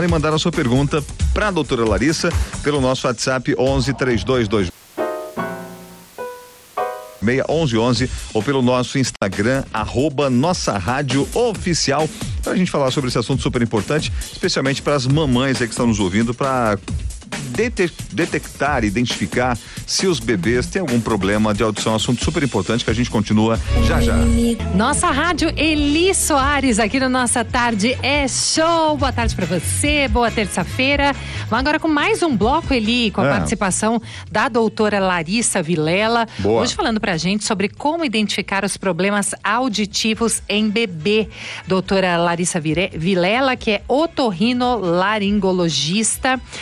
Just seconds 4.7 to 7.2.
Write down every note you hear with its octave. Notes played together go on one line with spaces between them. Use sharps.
D#4 F4 F#4 A4 C5 D#5
A#1 F#3 C4 E5 C#6 F#6
B4
B4 C5 D#5 F#5 C#6 D6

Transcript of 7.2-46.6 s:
1111 ou pelo nosso Instagram arroba nossa rádio oficial pra gente falar sobre esse assunto super importante, especialmente para as mamães aí que estão nos ouvindo para detectar, identificar se os bebês têm algum problema de audição. Assunto super importante que a gente continua já já. Nossa rádio Eli Soares aqui no Nossa Tarde é show. Boa tarde para você, boa terça-feira. Vamos agora com mais um bloco, Eli, com a é. participação da doutora Larissa Vilela. Boa. Hoje falando pra gente sobre como identificar os problemas auditivos em bebê. Doutora Larissa Vilela, que é otorrinolaringologista.